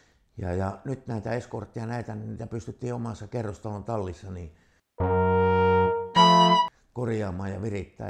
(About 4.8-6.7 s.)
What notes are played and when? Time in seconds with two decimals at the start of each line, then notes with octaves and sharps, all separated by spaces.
5.00 F#2 A#4
6.16 F3 A3 B5